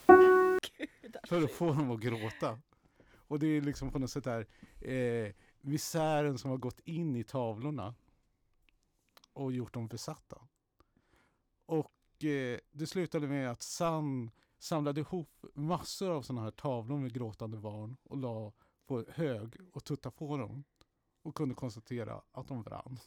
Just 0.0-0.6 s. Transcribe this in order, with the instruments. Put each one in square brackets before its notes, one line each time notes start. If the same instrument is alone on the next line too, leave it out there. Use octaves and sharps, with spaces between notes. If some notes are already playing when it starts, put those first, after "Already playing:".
[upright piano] F#4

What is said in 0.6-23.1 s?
gud. för att få dem att gråta. Och det är liksom på något sätt där eh, misären som har gått in i tavlorna och gjort dem besatta. Och eh, det slutade med att Sun samlade ihop massor av sådana här tavlor med gråtande barn och la på hög och tuttade på dem och kunde konstatera att de brann.